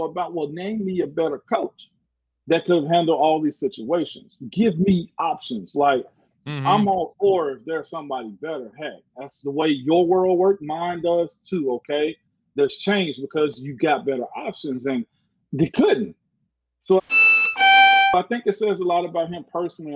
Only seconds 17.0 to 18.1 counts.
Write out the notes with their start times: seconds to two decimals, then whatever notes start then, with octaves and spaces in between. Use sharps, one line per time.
17.12 E6
17.58 G5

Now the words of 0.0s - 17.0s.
about, well, name me a better coach that could handle all these situations. Give me options. Like mm-hmm. I'm all for if there's somebody better. Hey, that's the way your world works. Mine does too. Okay, there's change because you got better options, and they couldn't. So